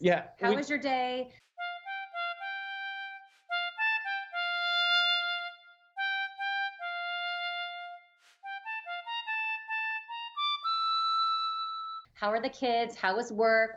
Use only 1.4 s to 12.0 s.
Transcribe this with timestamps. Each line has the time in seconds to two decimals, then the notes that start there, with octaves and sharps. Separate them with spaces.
1.58 F5
1.85 G5
2.13 F5
2.40 G5
3.50 F5
3.77 A5
4.05 G5
4.32 F5
5.97 G5
6.38 G5
6.79 F5
8.43 G5
8.65 A5
8.86 F5
9.06 A#5
9.26 A5
9.68 A5
10.09 A#5
10.36 D6
10.64 E6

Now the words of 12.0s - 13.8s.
How are the kids? How was work?